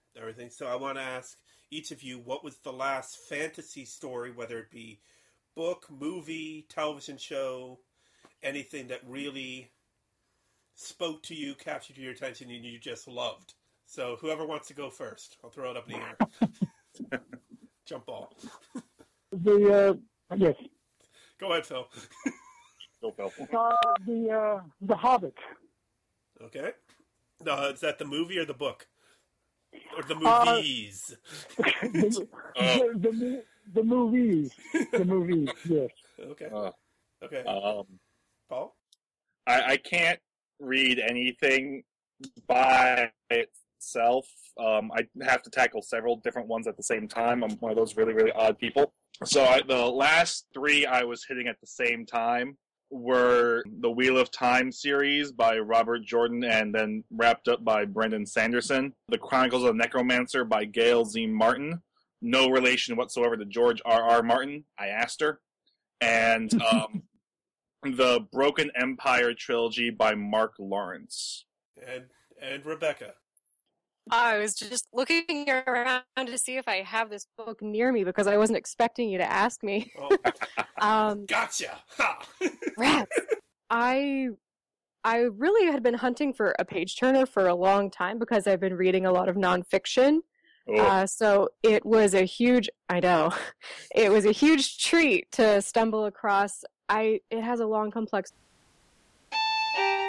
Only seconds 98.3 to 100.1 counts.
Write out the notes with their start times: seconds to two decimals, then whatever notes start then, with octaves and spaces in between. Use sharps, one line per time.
99.32 A5
99.74 G4 A#5